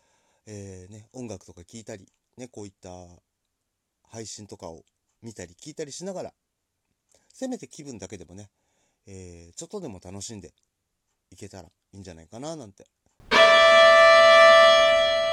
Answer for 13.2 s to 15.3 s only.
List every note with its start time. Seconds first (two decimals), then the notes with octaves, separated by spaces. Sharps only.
13.31 D5 E5